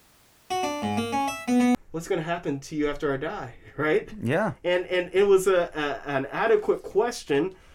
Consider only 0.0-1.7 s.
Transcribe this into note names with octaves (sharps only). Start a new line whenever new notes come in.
F#4
D4
G#2
A#3
C#4
E5
B3
B3